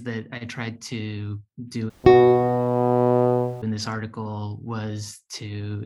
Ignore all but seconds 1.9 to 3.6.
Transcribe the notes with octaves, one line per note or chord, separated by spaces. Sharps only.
B2 F#4